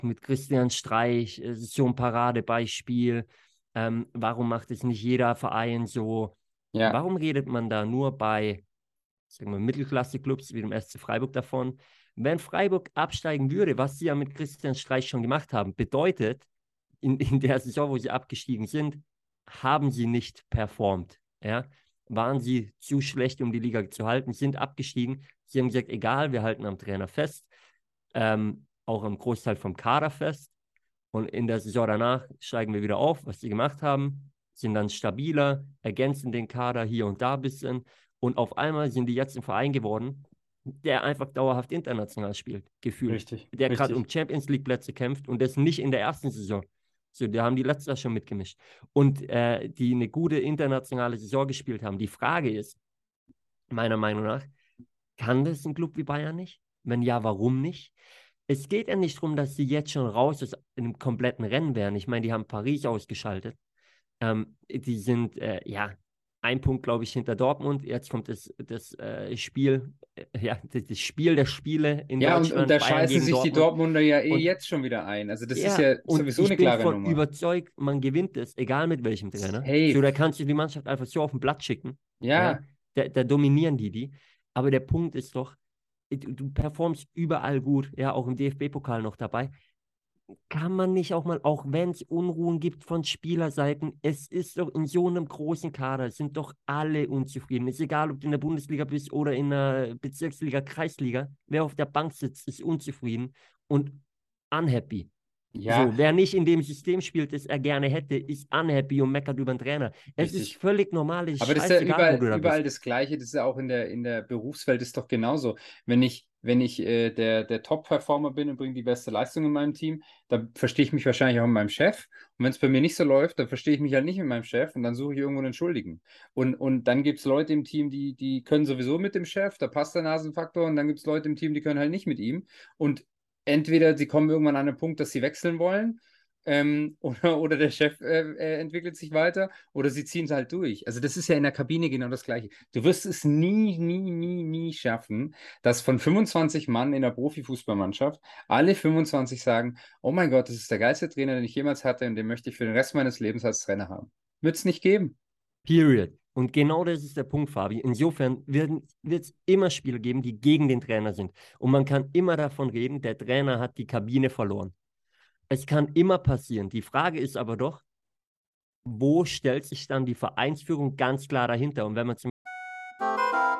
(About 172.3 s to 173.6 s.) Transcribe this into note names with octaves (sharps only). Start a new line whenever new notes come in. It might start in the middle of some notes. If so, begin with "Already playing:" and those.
F#5
A3 C4 G4
B4 C5 C6
C4 E4 A#4 F5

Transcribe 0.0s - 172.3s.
mit Christian Streich, es ist so ein Paradebeispiel. Ähm, warum macht es nicht jeder Verein so? ja, Warum redet man da nur bei, sagen wir, Mittelklasse-Clubs wie dem SC Freiburg davon? Wenn Freiburg absteigen würde, was sie ja mit Christian Streich schon gemacht haben, bedeutet, in, in der Saison, wo sie abgestiegen sind, haben sie nicht performt. Ja? Waren sie zu schlecht, um die Liga zu halten, sind abgestiegen. Sie haben gesagt, egal, wir halten am Trainer fest, ähm, auch am Großteil vom Kader fest. Und in der Saison danach steigen wir wieder auf, was sie gemacht haben, sind dann stabiler, ergänzen den Kader hier und da ein bisschen. Und auf einmal sind die jetzt ein Verein geworden, der einfach dauerhaft international spielt, gefühlt. richtig, Der gerade um Champions League Plätze kämpft und das nicht in der ersten Saison, So, die haben die letztes Jahr schon mitgemischt. Und äh, die eine gute internationale Saison gespielt haben. Die Frage ist, meiner Meinung nach, kann das ein Club wie Bayern nicht? Wenn ja, warum nicht? Es geht ja nicht darum, dass sie jetzt schon raus aus einem kompletten Rennen wären. Ich meine, die haben Paris ausgeschaltet. Ähm, die sind, äh, ja, ein Punkt, glaube ich, hinter Dortmund. Jetzt kommt das, das äh, Spiel, äh, ja, das, Spiel der Spiele in ja, Deutschland. Ja, und, und, da Bayern scheißen sich Dortmund. die Dortmunder ja eh und, jetzt schon wieder ein. Also das ja, ist ja sowieso eine klare Nummer. Ich bin überzeugt, man gewinnt es, egal mit welchem Trainer. Safe. So, da kannst du die Mannschaft einfach so auf den Blatt schicken. Ja. ja da, da dominieren die die. Aber der Punkt ist doch, du, du performst überall gut, ja, auch im DFB-Pokal noch dabei kann man nicht auch mal, auch wenn es Unruhen gibt von Spielerseiten, es ist doch in so einem großen Kader, sind doch alle unzufrieden. Ist egal, ob du in der Bundesliga bist oder in der Bezirksliga, Kreisliga, wer auf der Bank sitzt, ist unzufrieden und unhappy. Ja. So, wer nicht in dem System spielt, das er gerne hätte, ist unhappy und meckert über den Trainer. Es Richtig. ist völlig normal. Aber das ist ja überall, da überall das Gleiche. Das ist ja auch in der, in der Berufswelt ist doch genauso. Wenn ich, wenn ich äh, der, der Top-Performer bin und bringe die beste Leistung in meinem Team, dann verstehe ich mich wahrscheinlich auch mit meinem Chef. Und wenn es bei mir nicht so läuft, dann verstehe ich mich halt nicht mit meinem Chef und dann suche ich irgendwo einen Schuldigen. Und, und dann gibt es Leute im Team, die, die können sowieso mit dem Chef, da passt der Nasenfaktor, und dann gibt es Leute im Team, die können halt nicht mit ihm. Und entweder sie kommen irgendwann an einen Punkt, dass sie wechseln wollen, ähm, oder, oder der Chef äh, äh, entwickelt sich weiter, oder sie ziehen es halt durch. Also das ist ja in der Kabine genau das Gleiche. Du wirst es nie, nie, nie, nie schaffen, dass von 25 Mann in der Profifußballmannschaft alle 25 sagen, oh mein Gott, das ist der geilste Trainer, den ich jemals hatte und den möchte ich für den Rest meines Lebens als Trainer haben. Wird es nicht geben. Period. Und genau das ist der Punkt, Fabi. Insofern wird es immer Spiele geben, die gegen den Trainer sind. Und man kann immer davon reden, der Trainer hat die Kabine verloren. Es kann immer passieren. Die Frage ist aber doch, wo stellt sich dann die Vereinsführung ganz klar dahinter? Und wenn man zum